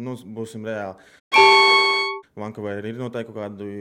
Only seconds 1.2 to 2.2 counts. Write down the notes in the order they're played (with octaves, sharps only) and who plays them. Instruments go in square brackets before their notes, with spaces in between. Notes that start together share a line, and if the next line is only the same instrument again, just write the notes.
[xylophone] G4 A5 D7 [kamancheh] C#6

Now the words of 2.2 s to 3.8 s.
Vankavai ir noteikti kaut